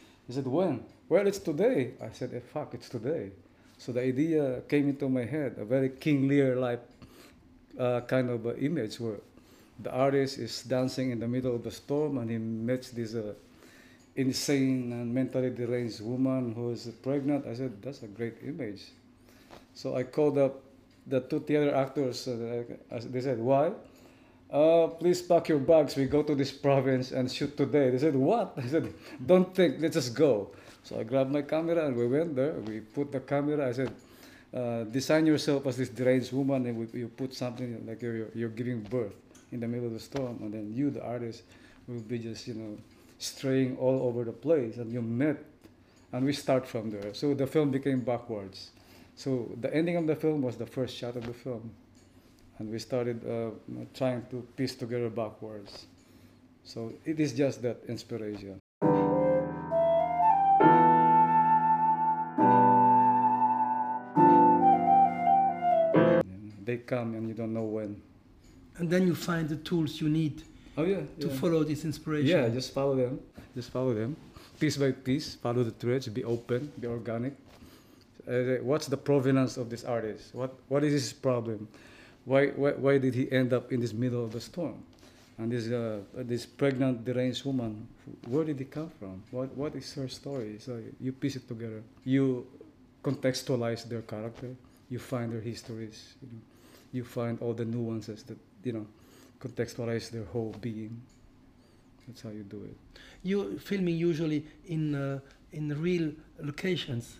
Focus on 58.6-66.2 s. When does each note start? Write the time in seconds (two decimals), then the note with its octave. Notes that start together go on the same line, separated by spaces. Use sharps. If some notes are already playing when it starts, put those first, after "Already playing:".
58.82 E2 D3 G3 B4
59.11 C5
59.71 E5
60.00 F5
60.21 A5
60.30 G5
60.60 E3 B3 F4 A4 A5
62.38 B2 G3 B3 A5
64.15 G2 F3 B3 D4 F4 A5
64.60 G5
64.73 F5
64.87 G5
65.05 F5
65.26 G5
65.49 F5
65.72 E5
65.93 F2 E3 A3 C5